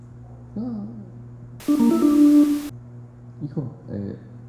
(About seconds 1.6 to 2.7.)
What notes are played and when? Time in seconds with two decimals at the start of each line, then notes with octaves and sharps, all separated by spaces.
1.68 D4
1.79 A#3
1.91 E4
2.02 D4